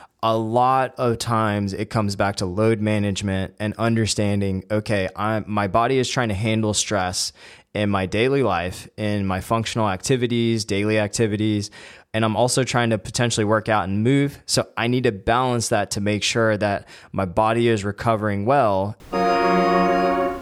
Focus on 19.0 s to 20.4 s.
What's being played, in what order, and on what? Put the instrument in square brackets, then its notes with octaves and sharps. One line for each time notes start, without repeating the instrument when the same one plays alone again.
[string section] F#3 [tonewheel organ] C#4 F#4 C#5 [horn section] F4 [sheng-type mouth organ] A#4 D#6